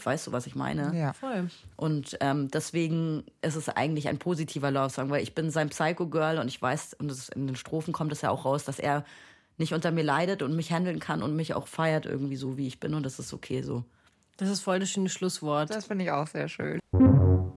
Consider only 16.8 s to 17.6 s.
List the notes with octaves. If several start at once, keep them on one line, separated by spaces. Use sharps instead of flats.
F#2
C4
G2
C#3
F#2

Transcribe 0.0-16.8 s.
Weißt du, was ich meine? Ja, voll. Und ähm, deswegen ist es eigentlich ein positiver Love Song, weil ich bin sein Psycho-Girl und ich weiß, und in den Strophen kommt es ja auch raus, dass er nicht unter mir leidet und mich handeln kann und mich auch feiert irgendwie so, wie ich bin und das ist okay so. Das ist voll das schöne Schlusswort. Das finde ich auch sehr schön.